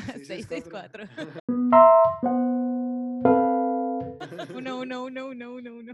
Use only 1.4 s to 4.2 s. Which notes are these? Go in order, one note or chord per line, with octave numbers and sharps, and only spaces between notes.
B3
E5 A#5 C6 E6
B3 C5 F#5
C4 A4 B4 F5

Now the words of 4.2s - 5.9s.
uno, uno, uno, uno, uno, uno.